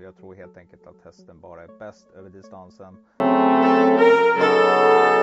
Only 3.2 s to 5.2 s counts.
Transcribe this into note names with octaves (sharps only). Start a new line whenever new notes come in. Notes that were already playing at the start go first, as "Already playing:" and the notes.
Already playing: C#3 F#3 A3 C4
A4
A#4
C#3 F#3 B3 D#4 A4